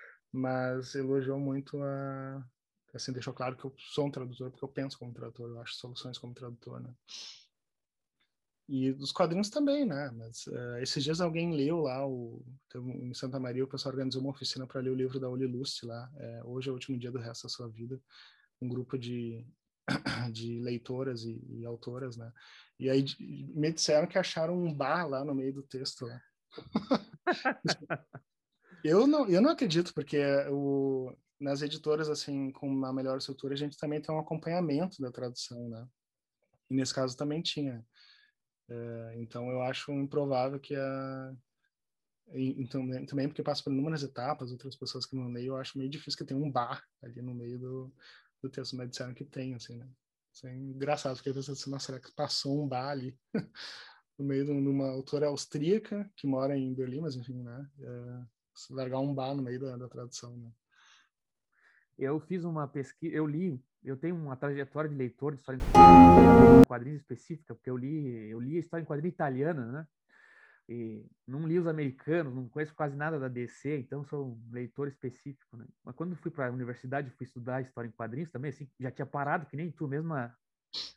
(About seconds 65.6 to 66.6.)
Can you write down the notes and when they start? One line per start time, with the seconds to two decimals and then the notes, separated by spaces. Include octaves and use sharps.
65.75 F2 G#4
65.95 F2
66.17 A#3
66.37 C3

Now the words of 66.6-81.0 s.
quadrinhos específica, porque eu li, eu li a história em quadrinhos italiana, né? E não li os americanos, não conheço quase nada da DC, então sou um leitor específico, né? Mas quando fui para a universidade, fui estudar história em quadrinhos também, assim, já tinha parado, que nem tu mesma.